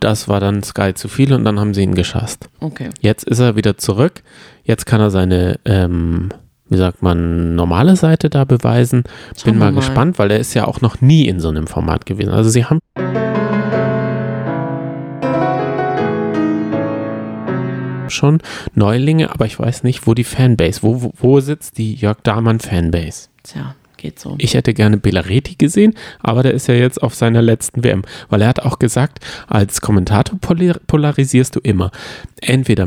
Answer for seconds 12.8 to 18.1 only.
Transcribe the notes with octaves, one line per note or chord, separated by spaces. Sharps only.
C3 F#3
A3
G#3
G#3
C3 F#3 A3
C#3 E3
C#3 E3 C4
E4
F#4
G#4
F#4
A2 E3 G#4
D#4
A2 E3 C#4
C3 F#3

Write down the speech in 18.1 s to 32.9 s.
schon Neulinge, aber ich weiß nicht, wo die Fanbase, wo, wo, wo sitzt die Jörg Dahmann Fanbase? Tja, geht so. Ich hätte gerne Belareti gesehen, aber der ist ja jetzt auf seiner letzten WM, weil er hat auch gesagt, als Kommentator polar polarisierst du immer. Entweder